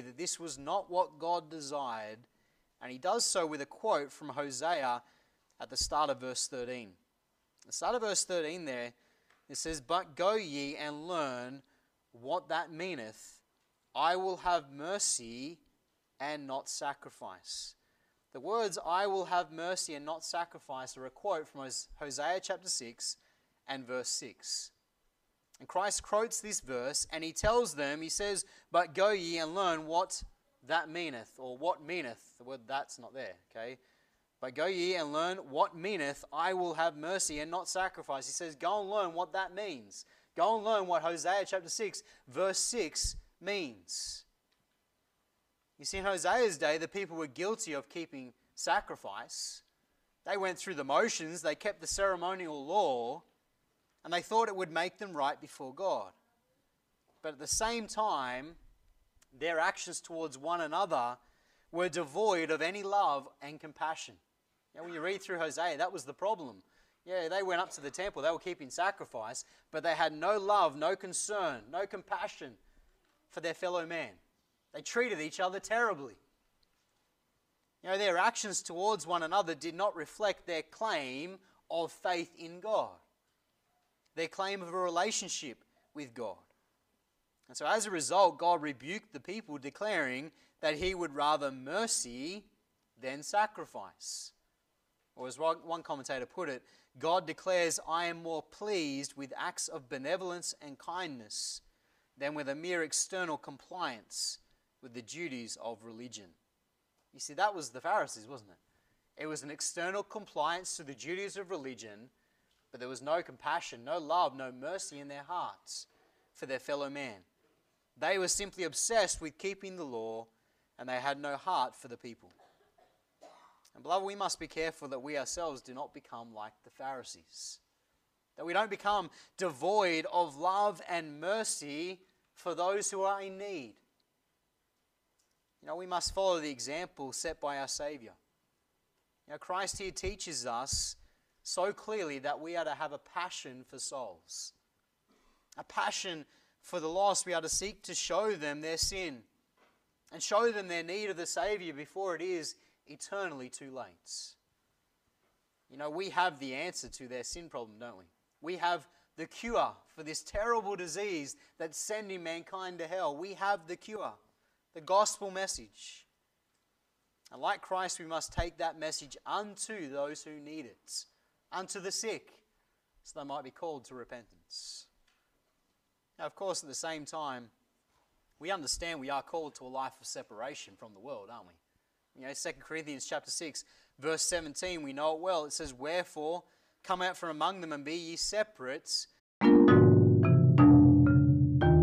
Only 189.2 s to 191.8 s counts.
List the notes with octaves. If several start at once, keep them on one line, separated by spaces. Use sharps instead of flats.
G#3 A#3 B3 D4 F4 A#4
G#2 B2 D3 F3 F#4
C3 E3
F2 B2 G#3 D4
C#3
D#2 D#3 F4